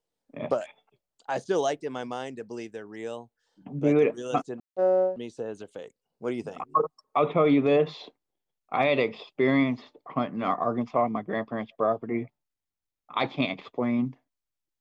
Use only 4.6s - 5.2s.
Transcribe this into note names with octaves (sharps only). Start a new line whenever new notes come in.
F#3